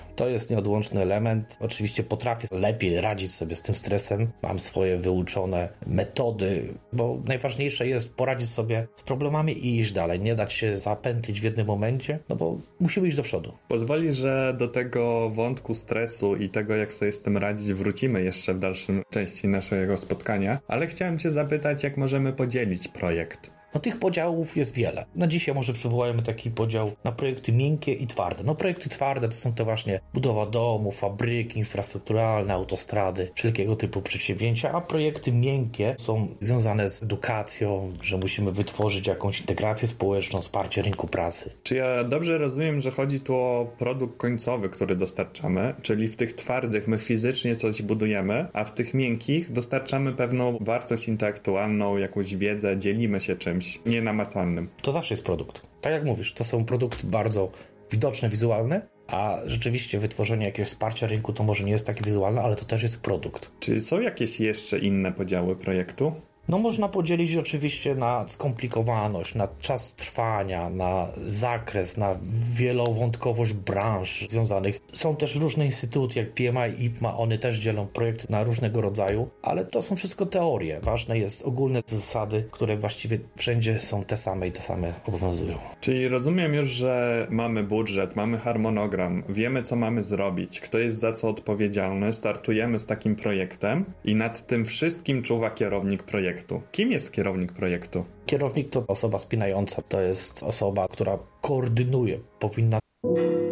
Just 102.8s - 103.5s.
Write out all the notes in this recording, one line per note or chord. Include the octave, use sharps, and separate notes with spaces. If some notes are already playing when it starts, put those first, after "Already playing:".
G#2 F3 B3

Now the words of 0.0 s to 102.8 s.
To jest nieodłączny element. Oczywiście potrafię lepiej radzić sobie z tym stresem. Mam swoje wyuczone metody, bo najważniejsze jest poradzić sobie z problemami i iść dalej. Nie dać się zapętlić w jednym momencie, no bo musimy iść do przodu. Pozwoli, że do tego wątku stresu i tego, jak sobie z tym radzić, wrócimy jeszcze w dalszym części naszego spotkania, ale chciałem Cię zapytać, jak możemy podzielić projekt. No tych podziałów jest wiele. Na dzisiaj może przywołajmy taki podział na projekty miękkie i twarde. No projekty twarde to są te właśnie budowa domów, fabryki infrastrukturalne, autostrady, wszelkiego typu przedsięwzięcia, a projekty miękkie są związane z edukacją, że musimy wytworzyć jakąś integrację społeczną, wsparcie rynku pracy. Czy ja dobrze rozumiem, że chodzi tu o produkt końcowy, który dostarczamy, czyli w tych twardych my fizycznie coś budujemy, a w tych miękkich dostarczamy pewną wartość intelektualną, jakąś wiedzę, dzielimy się czymś czymś nienamacalnym. To zawsze jest produkt. Tak jak mówisz, to są produkty bardzo widoczne, wizualne, a rzeczywiście wytworzenie jakiegoś wsparcia rynku to może nie jest takie wizualne, ale to też jest produkt. Czy są jakieś jeszcze inne podziały projektu? No można podzielić oczywiście na skomplikowaność, na czas trwania, na zakres, na wielowątkowość branż związanych. Są też różne instytuty jak PMI IPMA, one też dzielą projekty na różnego rodzaju, ale to są wszystko teorie. Ważne jest ogólne zasady, które właściwie wszędzie są te same i te same obowiązują. Czyli rozumiem już, że mamy budżet, mamy harmonogram, wiemy co mamy zrobić, kto jest za co odpowiedzialny, startujemy z takim projektem i nad tym wszystkim czuwa kierownik projektu projektu. Kim jest kierownik projektu? Kierownik to osoba spinająca, to jest osoba, która koordynuje, powinna